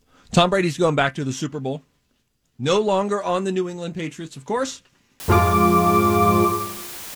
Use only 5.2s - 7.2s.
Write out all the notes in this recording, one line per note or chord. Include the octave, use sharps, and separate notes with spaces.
F2 G#2 F3 G#3 F4 D6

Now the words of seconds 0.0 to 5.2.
Tom Brady's going back to the Super Bowl. No longer on the New England Patriots, of course.